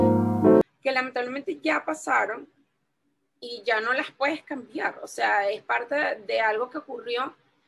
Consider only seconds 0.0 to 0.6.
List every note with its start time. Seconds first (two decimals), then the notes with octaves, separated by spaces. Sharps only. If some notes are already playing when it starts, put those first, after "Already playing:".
Already playing: G#2 F3 A#3
0.42 D#3 F#3 A3 C4